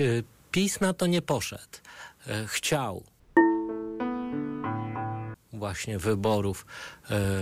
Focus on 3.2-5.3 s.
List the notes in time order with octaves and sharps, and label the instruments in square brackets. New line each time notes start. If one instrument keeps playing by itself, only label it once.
[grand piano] A3 [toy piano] E4
[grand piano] A3
B3
D3
A2
A2